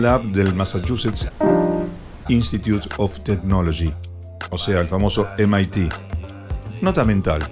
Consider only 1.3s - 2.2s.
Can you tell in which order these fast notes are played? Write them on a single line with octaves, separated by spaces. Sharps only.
D#4 G3 F3 D4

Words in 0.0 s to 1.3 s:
Lab del Massachusetts